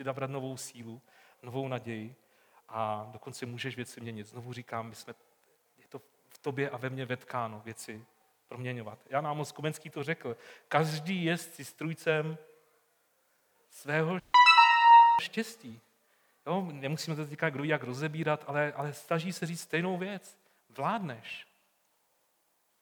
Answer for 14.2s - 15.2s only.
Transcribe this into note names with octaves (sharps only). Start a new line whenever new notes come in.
B5
E6
A#5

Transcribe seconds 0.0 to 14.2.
dabrat novou sílu, novou naději a dokonce můžeš věci měnit. Znovu říkám, my jsme, je to v tobě a ve mně vetkáno věci proměňovat. Jan Amos Komenský to řekl. Každý je si strůjcem svého